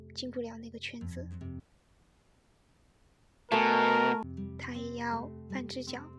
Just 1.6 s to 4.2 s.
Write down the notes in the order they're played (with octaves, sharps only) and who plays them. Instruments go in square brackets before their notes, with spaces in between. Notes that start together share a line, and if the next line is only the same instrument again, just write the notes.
[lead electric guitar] B2 [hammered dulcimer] A3 G#5 [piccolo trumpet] A#4